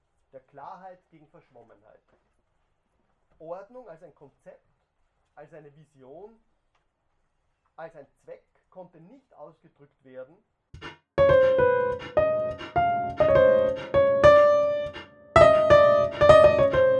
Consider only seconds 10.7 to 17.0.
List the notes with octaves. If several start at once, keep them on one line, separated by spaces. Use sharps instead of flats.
C#5
C5
B4
D#5
F5
D#5
C#5
C5
C#5
D5
E5
D#5
D5
D5
D#5
D#5
C#5
C5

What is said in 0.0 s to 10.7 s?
der Klarheit gegen Verschwommenheit. Ordnung als ein Konzept, als eine Vision, als ein Zweck konnte nicht ausgedrückt werden,